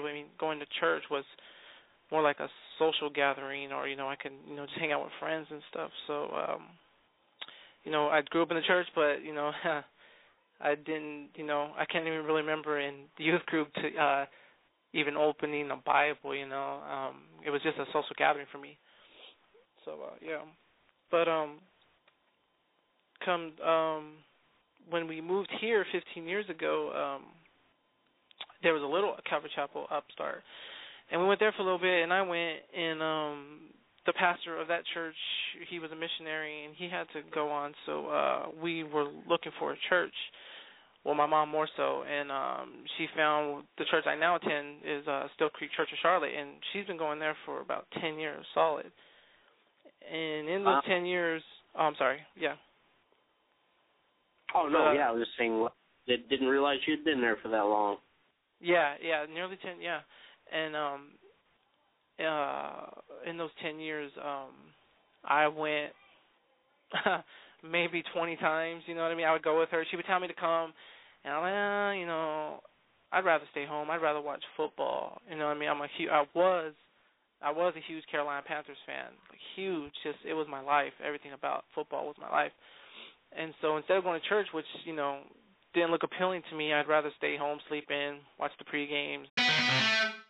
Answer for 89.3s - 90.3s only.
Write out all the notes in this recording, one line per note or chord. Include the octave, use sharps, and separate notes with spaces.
B3
D#3
B3
C3
A3